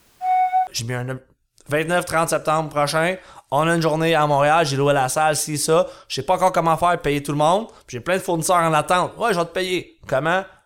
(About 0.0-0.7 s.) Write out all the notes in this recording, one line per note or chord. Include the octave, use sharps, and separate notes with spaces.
F#5